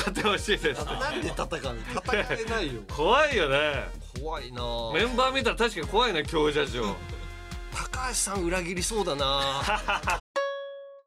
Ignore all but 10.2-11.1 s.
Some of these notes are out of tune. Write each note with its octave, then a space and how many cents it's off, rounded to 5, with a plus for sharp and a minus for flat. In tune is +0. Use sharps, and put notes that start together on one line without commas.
C#5 +5